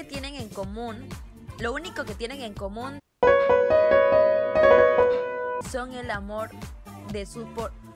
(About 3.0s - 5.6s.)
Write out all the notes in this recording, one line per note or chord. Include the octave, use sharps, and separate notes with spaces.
B4
C#5
B4
D#5
C#5
D#5
D#5
C#5
B4
C#5
B4